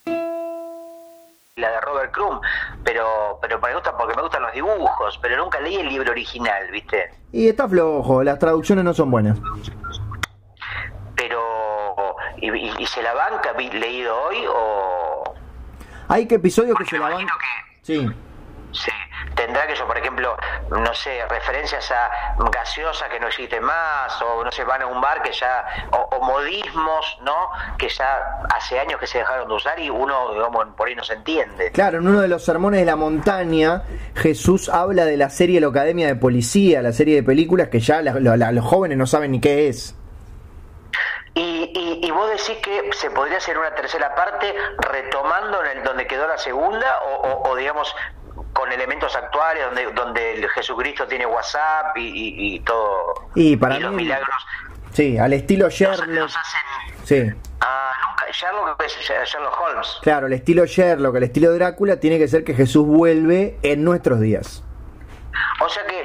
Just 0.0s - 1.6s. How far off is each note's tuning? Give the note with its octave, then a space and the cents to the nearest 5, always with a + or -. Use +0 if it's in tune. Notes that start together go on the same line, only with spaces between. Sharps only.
E4 +25